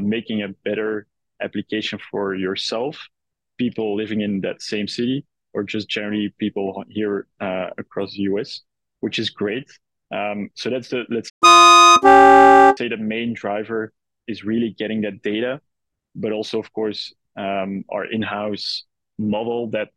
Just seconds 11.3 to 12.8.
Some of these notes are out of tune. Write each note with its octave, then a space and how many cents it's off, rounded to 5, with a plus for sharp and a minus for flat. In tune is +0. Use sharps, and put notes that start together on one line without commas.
F4 -25 D#6 +0
C#4 +0 G4 +0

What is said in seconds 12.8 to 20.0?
say the main driver is really getting that data, but also of course um, our in-house model that